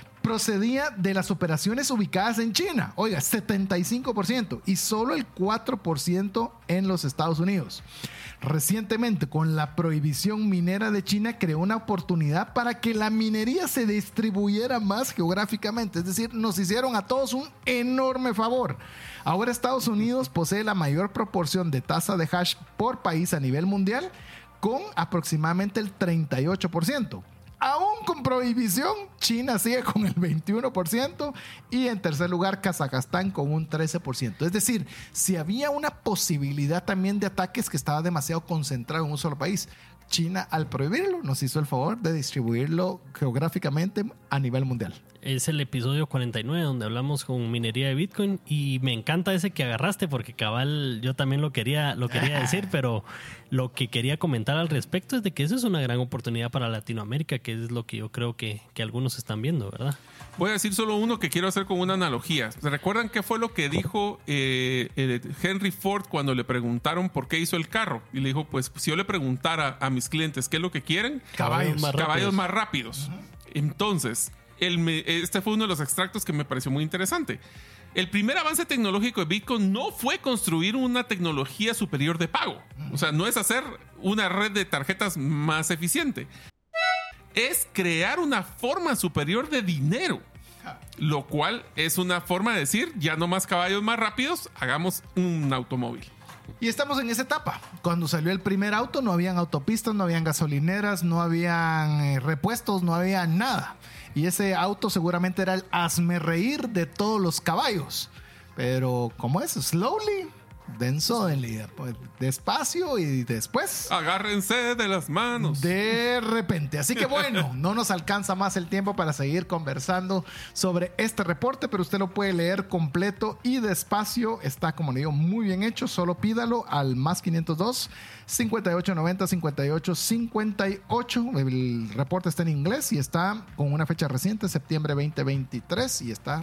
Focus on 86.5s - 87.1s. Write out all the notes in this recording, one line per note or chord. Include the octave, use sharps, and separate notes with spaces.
E5 F#5 E6